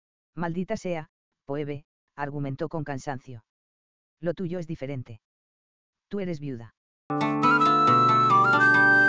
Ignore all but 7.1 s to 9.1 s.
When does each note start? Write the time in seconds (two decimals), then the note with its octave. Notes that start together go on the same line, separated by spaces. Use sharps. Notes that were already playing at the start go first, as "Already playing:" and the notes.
Already playing: D3 C4
7.21 A3
7.43 B3 E6
7.51 F6
7.60 E6
7.65 F4
7.87 B2
8.09 A3
8.30 G3 D6
8.45 F6
8.53 D4
8.60 G6
8.74 G3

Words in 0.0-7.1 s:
Maldita sea, Poebe, argumentó con cansancio. Lo tuyo es diferente. Tú eres viuda.